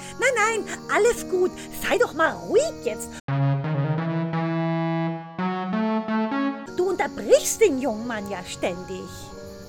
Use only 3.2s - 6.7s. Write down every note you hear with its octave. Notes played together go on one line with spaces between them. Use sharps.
C#3
D#3
C#3
D#3
E3
E3
F#3
A3
A3
C#4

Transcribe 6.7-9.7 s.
Du unterbrichst den jungen Mann ja ständig.